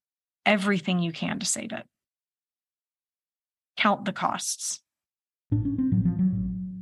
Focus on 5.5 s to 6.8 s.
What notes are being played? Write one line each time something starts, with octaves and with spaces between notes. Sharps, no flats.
A1 A2 D4
C#4
C4
A1 A2 F#3
F3
F#3
A1 A2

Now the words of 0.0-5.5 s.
everything you can to save it. Count the costs.